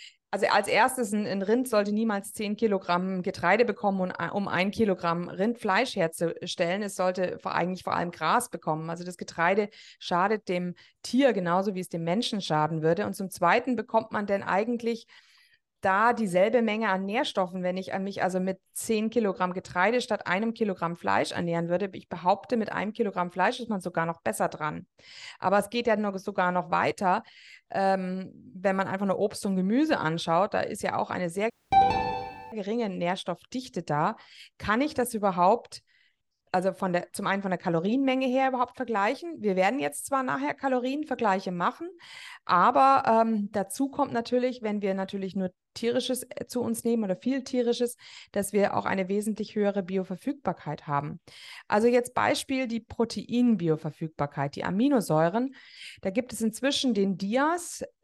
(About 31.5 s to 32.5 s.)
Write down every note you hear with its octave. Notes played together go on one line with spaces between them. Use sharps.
G5
B4
A5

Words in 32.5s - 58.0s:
geringe Nährstoffdichte da. Kann ich das überhaupt, also von der, zum einen von der Kalorienmenge her überhaupt vergleichen? Wir werden jetzt zwar nachher Kalorienvergleiche machen, aber ähm, dazu kommt natürlich, wenn wir natürlich nur tierisches äh, zu uns nehmen oder viel tierisches, dass wir auch eine wesentlich höhere Bioverfügbarkeit haben. Also jetzt Beispiel die Proteinbioverfügbarkeit, die Aminosäuren. Da gibt es inzwischen den DIAS,